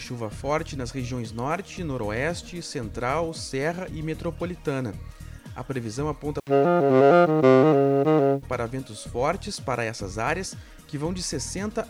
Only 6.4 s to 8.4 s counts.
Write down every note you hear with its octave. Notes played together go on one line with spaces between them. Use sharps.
C#3
F3
C#3
C3
C#3
F3
D#3
C3
D#3
C#3
D#3
C#3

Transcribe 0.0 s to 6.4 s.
chuva forte nas regiões Norte, Noroeste, Central, Serra e Metropolitana. A previsão aponta